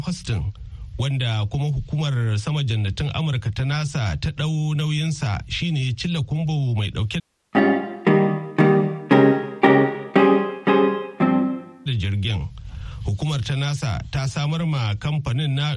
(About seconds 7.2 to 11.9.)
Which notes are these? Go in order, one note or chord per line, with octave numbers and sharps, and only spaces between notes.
G#2 G3 C#4 F4
D#3 G3 A#3
D#3 G3 A#3
C#3 G#3 C#4 G4 A#4
C#3 G#3 C#4 G4 A#4
G3 C#4 G#4 C5
G3 C#4 G#4 C5
G2 F3 C4